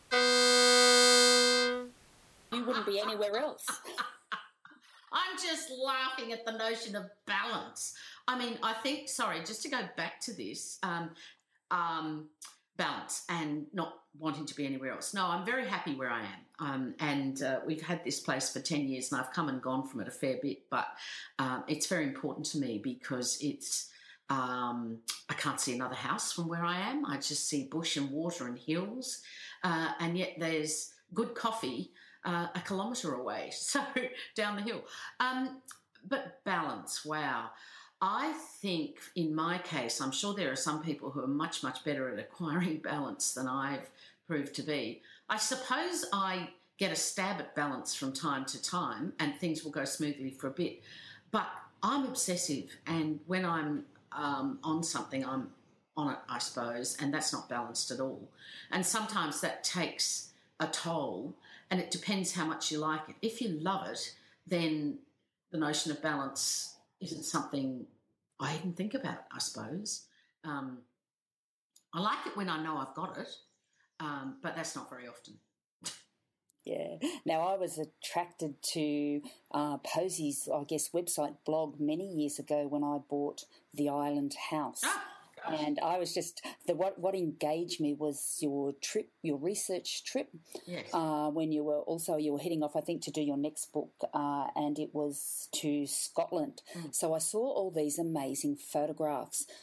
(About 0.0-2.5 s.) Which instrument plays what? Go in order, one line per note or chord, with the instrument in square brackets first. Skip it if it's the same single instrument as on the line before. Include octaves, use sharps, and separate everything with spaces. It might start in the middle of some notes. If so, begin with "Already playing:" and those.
[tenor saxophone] B3 [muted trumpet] C5